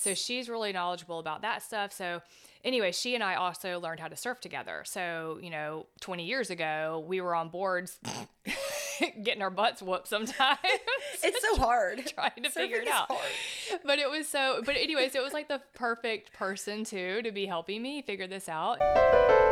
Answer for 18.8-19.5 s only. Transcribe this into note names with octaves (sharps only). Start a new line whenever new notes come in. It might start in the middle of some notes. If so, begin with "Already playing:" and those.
Already playing: D5 F#5
C5 E5
B4 D5
A4 C5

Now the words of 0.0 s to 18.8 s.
So she's really knowledgeable about that stuff. So anyway, she and I also learned how to surf together. So, you know, 20 years ago, we were on boards getting our butts whooped sometimes. it's so hard. trying to figure it out. hard. But it was so, but anyway, so it was like the perfect person too to be helping me figure this out.